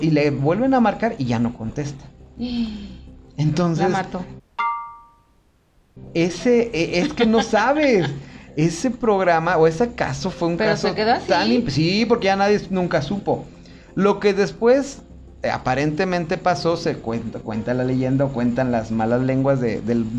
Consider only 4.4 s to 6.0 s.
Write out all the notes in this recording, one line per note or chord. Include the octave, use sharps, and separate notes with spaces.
A#5 D6 F6 C7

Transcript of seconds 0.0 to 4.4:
Y le vuelven a marcar y ya no contesta. Entonces, La mató.